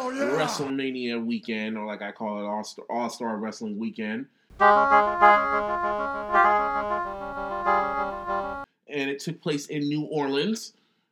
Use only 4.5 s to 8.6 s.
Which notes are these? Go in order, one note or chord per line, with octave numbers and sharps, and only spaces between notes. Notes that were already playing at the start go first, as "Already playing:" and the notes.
G#3 G4
C#4
G#3 G#4
F4
G#3 G#4
C#4
G#3
F4
G#3
C#4
G#3
F4
G4
G#3 G#4
C#4
G#3
F4
G3
C#4
G3
F4
G3 G#4
C#4
G3
F4
G3
C#4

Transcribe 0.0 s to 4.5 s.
WrestleMania weekend, or like I call it, All Star All Star Wrestling Weekend,